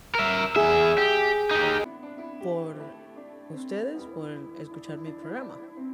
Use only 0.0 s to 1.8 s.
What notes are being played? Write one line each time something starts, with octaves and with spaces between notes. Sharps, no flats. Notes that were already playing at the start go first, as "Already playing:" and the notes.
A#4 E5
E2 G#4 E5
G4
D#4 G4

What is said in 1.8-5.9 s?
por ustedes, por escuchar mi programa.